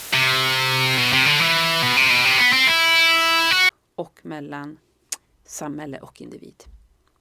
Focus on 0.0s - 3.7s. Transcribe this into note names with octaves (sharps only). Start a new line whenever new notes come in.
C3
B2
C3
D3
E3
B2
C3
B2
C3
B3
C4
E4
F#4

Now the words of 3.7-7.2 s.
och mellan samhälle och individ.